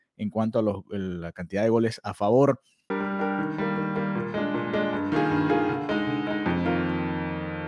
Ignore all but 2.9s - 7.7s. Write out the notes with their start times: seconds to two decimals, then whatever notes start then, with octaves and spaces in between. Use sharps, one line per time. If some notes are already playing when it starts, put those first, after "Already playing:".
Already playing: G3 D4 G4 A#4
3.00 G3
3.19 D4 G4 A#4
3.38 D#3
3.58 G3 A#3
3.76 D#3
3.96 G3 A#3
4.15 A#2
4.34 G#3 D4
4.54 A#2
4.73 G#3 D4
4.93 G2
5.12 D#3 A#3 F4 G#4
5.31 G2
5.49 D#3 A#3 F4 G#4
5.69 D3
5.89 G#3 D#4
6.07 D3
6.27 G#3 D#4
6.46 F2
6.65 D#3 A#3 F4 A#4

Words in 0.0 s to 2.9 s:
en cuanto a la cantidad de goles a favor